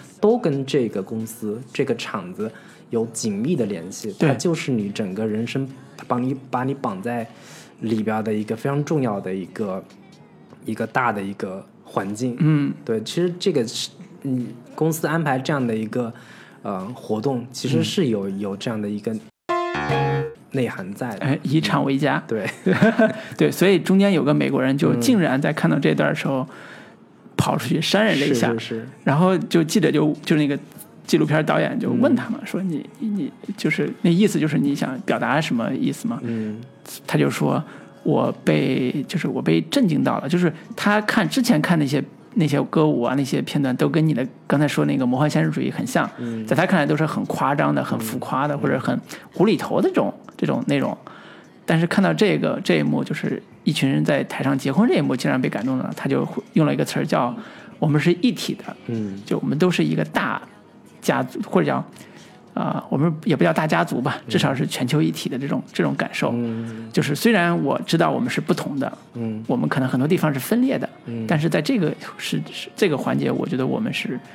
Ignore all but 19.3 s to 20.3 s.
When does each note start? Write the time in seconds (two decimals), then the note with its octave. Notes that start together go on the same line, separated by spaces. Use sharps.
19.49 F4 E5 C6
19.74 D2
19.89 C#3 A#4 E5 G#5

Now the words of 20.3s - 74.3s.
内涵在哎，以厂为家。对，对，所以中间有个美国人就竟然在看到这段的时候，跑出去扇人了一下，是是是，然后就记者就就是那个纪录片导演就问他嘛，说你你就是那意思就是你想表达什么意思吗？嗯。他就说我被就是我被震惊到了，就是他看之前看那些那些歌舞啊那些片段都跟你的刚才说那个魔幻现实主义很像，嗯在他看来都是很夸张的、很浮夸的、或者很无厘头的这种这种内容。但是看到这个这一幕，就是一群人在台上结婚这一幕，竟然被感动了。他就用了一个词儿叫“我们是一体的”，嗯就我们都是一个大家族，或者叫啊、我们也不叫大家族吧，至少是全球一体的这种这种感受。嗯就是虽然我知道我们是不同的，嗯我们可能很多地方是分裂的，嗯但是在这个是是这个环节，我觉得我们是